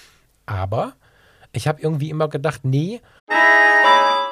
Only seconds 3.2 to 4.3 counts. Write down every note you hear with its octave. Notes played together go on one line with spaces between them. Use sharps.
D#4 E4 G#4 A#5
C#5 B5 D6 E6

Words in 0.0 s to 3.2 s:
Aber ich habe irgendwie immer gedacht, nee,